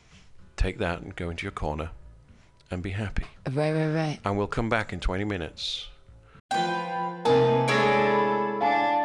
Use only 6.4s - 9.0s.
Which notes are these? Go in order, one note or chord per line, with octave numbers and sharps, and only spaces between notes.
F3 B4 G5
C3 A#3 D#4 A#4 B4 G#5 A5
G#3 D4 E4 G#4 A4 C#5 A#6 D7
B5
D4 F5 G#5 A5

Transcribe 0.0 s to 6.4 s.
Take that and go into your corner, and be happy. right, right, right, And we'll come back in 20 minutes,